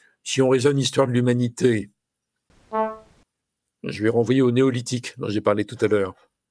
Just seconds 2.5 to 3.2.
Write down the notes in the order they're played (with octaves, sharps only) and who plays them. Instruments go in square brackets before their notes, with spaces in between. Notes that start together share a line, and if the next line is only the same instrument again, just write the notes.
[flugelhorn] A3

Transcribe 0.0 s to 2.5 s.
si on raisonne l'histoire de l'humanité,